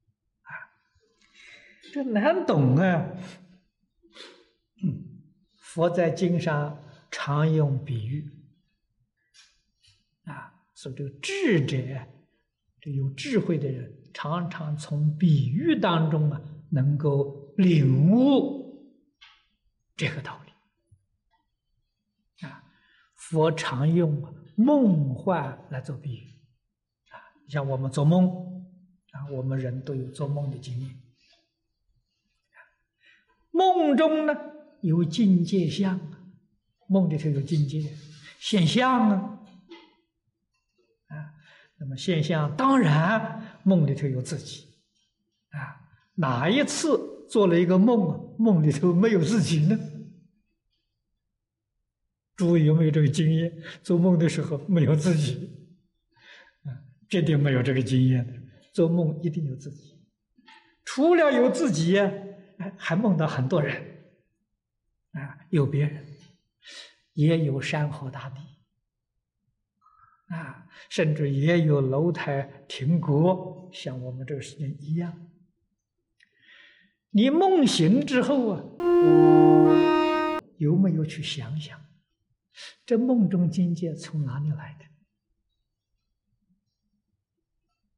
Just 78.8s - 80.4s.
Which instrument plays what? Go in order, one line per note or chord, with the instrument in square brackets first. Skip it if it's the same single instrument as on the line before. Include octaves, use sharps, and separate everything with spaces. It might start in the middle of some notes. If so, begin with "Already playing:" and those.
Already playing: [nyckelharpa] F4
[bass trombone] D#3
[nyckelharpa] D#4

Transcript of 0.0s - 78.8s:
啊，这难懂啊。佛在经上常用比喻。所以这个智者，这有智慧的人，常常从比喻当中啊，能够领悟。这个道理啊，佛常用梦幻来做比喻啊，你像我们做梦啊，我们人都有做梦的经验。梦中呢有境界相，梦里头有境界现象，啊，那么现象当然梦里头有自己啊，哪一次做了一个梦，梦里头没有自己呢？诸位有没有这个经验？做梦的时候没有自己，啊，绝对没有这个经验。做梦一定有自己，除了有自己，还梦到很多人，啊，有别人，也有山河大地，啊，甚至也有楼台亭阁，像我们这个时间一样。你梦醒之后啊，